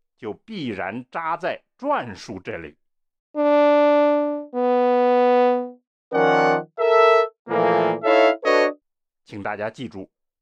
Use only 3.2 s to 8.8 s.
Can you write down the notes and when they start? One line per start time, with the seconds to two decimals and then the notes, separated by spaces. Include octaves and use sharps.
3.37 D4
4.55 B3
6.13 D#3 F3 C#4 A#4 D5 F#5
6.79 A4 A#4 E5
7.48 A#2 E3 F3 A3 A#3
8.04 D#4 E4 A4 C#5 E5 F5
8.44 D4 F#4 A4 B4 C#5 D#5